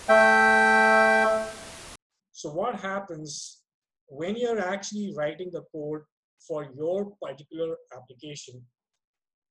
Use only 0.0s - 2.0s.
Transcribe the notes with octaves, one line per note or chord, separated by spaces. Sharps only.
A3 E5 G5